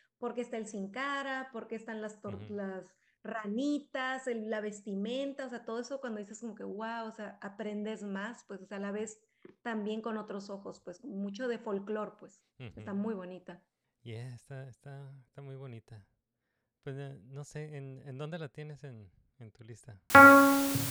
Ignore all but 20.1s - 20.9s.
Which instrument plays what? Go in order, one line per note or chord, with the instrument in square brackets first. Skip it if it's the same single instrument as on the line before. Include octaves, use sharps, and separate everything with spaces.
[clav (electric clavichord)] C#4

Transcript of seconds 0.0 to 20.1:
por qué está el sin cara, por qué están las, Ujú. las ranitas, el- la vestimenta, o sea, todo eso cuando dices como que, wow, o sea, aprendes más, pues, o sea, a la vez también con otros ojos, pues, mucho de folclore, pues, está muy bonita. Yeah, está, está, está muy bonita. Pues eh, no sé, ¿en, en dónde la tienes en, en tu lista?